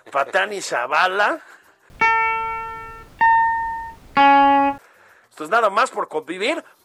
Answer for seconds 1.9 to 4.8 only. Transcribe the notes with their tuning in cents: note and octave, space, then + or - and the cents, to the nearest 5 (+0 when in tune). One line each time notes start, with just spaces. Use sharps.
A4 +40
A#5 -40
C#4 +10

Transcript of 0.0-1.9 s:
Patán y Zavala.